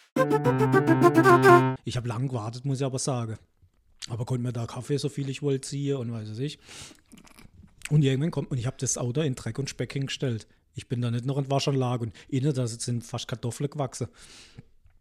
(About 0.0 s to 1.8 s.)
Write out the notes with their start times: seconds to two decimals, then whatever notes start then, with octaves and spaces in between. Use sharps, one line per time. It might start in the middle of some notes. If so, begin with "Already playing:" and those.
0.16 D3 C5
0.31 D3 A4
0.45 C3 B4
0.59 C3 A4
0.73 D3 G4
0.87 C3 E4
1.01 D3 F4
1.15 C3 E4
1.24 G4
1.29 C3 F4
1.43 G4
1.49 C3 F4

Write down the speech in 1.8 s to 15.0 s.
Ich habe lang gewartet, muss ich aber sagen. Aber konnte mir da Kaffee so viel ich wollte ziehen und weiß es ich. Und irgendwann kommt, und ich habe das Auto in Dreck und Speck hingestellt. Ich bin da nicht noch in Waschanlage und innen, da sind fast Kartoffeln gewachsen.